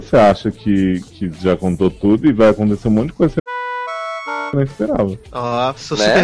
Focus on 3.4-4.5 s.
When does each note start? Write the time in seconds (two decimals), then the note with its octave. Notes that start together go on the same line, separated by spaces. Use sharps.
3.47 B4
3.87 E5 C#6
4.27 D4 A#4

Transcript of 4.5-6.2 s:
você não esperava. Ó, sou Né?